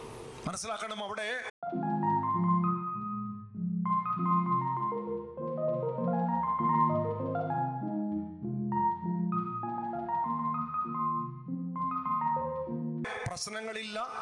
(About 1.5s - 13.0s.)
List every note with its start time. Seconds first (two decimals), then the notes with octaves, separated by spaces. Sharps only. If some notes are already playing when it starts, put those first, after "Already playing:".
1.63 F5
1.72 D#3 G#3 C4 F4
1.83 G#5
2.03 G#2 A#5
2.23 C6
2.34 F3 G#3 F4
2.44 C6
2.64 C2 D#6
2.94 A#2 G#3
3.25 G#2
3.55 F3 G#3
3.85 A#2 C6
4.06 D#6
4.16 F3 G#3 C4 F4
4.26 C6
4.46 C3 C6
4.61 A#5
4.77 G#3 F4 C6
4.92 A#4
5.07 D#2 A#4
5.37 D#3 A#3 F4 C5
5.58 D#5
5.68 C3 C5
5.83 A#4
5.98 F3 A#3 C5
6.08 F5
6.13 G#5
6.29 D#2 A#5
6.43 C6
6.59 D#3 A#3 F4 C6
6.69 A#5
6.74 C6
6.89 G#2 D#5
7.05 A#4
7.20 D#3 C4 F4 C5
7.35 F5
7.50 C3 G#5
7.81 G#3 D#4
8.11 F2
8.41 C3 G#3 F4
8.72 F2 A#5
9.02 F3 G#3 F4
9.32 A#2 D#6
9.63 A#3 F4 G#5
9.78 G#5
9.93 D#2 F5
10.09 A#5
10.24 D#3 A#3 C6
10.39 C6
10.54 D#2 D#6
10.74 D#6
10.85 D#3 A#3 F4
10.94 C6
11.15 C3
11.45 F3 C4
11.76 D#2 C6
11.91 D#6
12.06 D#3 A#3 C6
12.21 A#5
12.36 D#2 C5
12.67 D#3 A#3 F4